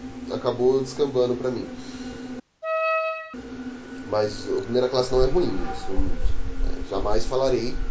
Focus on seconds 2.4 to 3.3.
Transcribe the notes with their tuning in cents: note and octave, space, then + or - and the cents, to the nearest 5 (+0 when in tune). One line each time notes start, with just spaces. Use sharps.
E5 -45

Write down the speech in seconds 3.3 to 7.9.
Mas a primeira classe não é ruim. Isso, jamais falarei